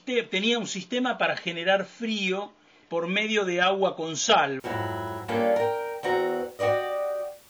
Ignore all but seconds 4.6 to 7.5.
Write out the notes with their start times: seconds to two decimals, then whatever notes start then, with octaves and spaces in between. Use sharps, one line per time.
4.64 F2 G#2 F#3 E4
5.28 G3 A#3 C#4 D4 F4 A4
5.56 A#4 G5
6.03 E2 C4 F#4 A#5
6.59 F#4 G4 B4 D5 D#5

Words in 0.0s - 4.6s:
tenía un sistema para generar frío por medio de agua con sal.